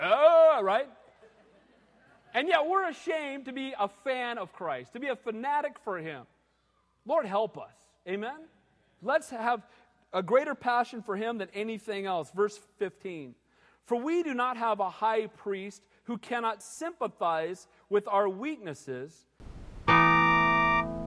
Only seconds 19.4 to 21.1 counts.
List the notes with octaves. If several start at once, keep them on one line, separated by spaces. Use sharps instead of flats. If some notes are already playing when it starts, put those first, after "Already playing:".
E3 A3 B3 A#5 D6